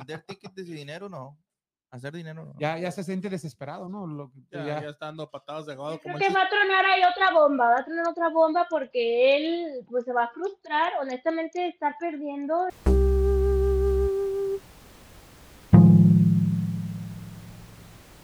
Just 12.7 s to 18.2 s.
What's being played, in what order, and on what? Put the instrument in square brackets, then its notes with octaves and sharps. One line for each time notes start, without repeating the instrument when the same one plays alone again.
[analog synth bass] C2 [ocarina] G4
[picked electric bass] A2 D#3 F3 G#3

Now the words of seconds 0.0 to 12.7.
vender tickets y dinero, no. Hacer dinero, no. Ya, ya se siente desesperado, ¿no? Lo que- Ya, ya- ya está dando patadas de gado como Creo que va a tronar ahí otra bomba, va a tronar otra bomba porque él pues se va a frustrar, honestamente está perdiendo